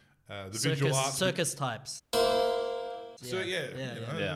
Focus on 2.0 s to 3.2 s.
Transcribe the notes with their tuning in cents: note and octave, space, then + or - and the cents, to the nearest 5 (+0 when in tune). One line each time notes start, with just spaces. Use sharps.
A#3 +0 E4 +0 C5 -25